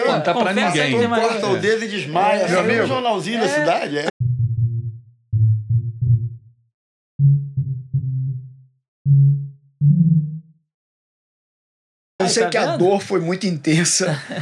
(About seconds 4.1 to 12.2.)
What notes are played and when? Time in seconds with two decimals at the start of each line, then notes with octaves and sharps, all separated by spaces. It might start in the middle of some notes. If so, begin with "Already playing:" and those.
4.20 B2
4.39 A#2
4.57 A#2
5.33 A2
5.70 A#2
6.02 B2
6.07 A#2
7.19 C#3
7.57 C3
7.94 C3
9.06 C#3
9.81 D3
9.90 F3
9.99 E3
10.08 D#3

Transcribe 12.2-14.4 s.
Eu sei tá que vendo? a dor foi muito intensa.